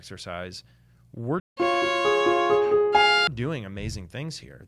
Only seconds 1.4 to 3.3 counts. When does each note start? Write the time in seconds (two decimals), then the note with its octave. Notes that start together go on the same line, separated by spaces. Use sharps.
1.59 F4 C#5
1.82 F4
2.04 G#4
2.26 F4
2.50 G#4
2.71 G#4
2.94 F5 G#5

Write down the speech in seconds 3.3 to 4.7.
doing amazing things here.